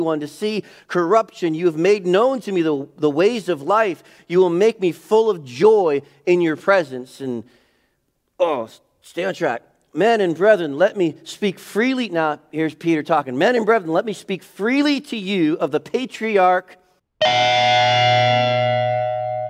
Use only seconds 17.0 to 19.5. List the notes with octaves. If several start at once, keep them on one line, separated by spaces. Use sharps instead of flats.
D#5 F#5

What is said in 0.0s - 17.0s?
One to see corruption. You have made known to me the, the ways of life. You will make me full of joy in your presence. And, oh, stay on track. Men and brethren, let me speak freely. Now, here's Peter talking. Men and brethren, let me speak freely to you of the patriarch